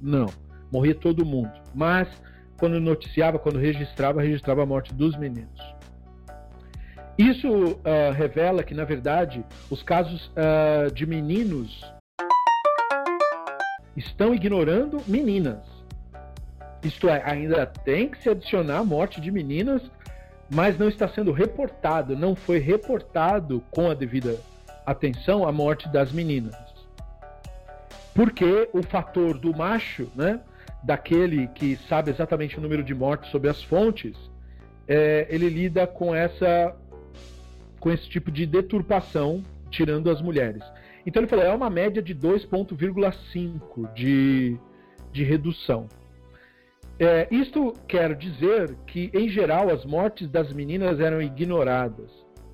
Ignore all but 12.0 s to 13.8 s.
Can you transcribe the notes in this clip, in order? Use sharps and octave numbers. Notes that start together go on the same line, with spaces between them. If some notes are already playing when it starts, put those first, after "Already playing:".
F3
B5
A#5
D5
A#4
C#4
F4
D5
E3
C#3
G5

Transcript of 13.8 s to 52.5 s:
estão ignorando meninas. Isto é, ainda tem que se adicionar a morte de meninas, mas não está sendo reportado, não foi reportado com a devida atenção a morte das meninas. Porque o fator do macho, né, daquele que sabe exatamente o número de mortes sob as fontes, é, ele lida com essa com esse tipo de deturpação, tirando as mulheres. Então ele falou, é uma média de 2,5 de, de redução. É, isto quer dizer que, em geral, as mortes das meninas eram ignoradas.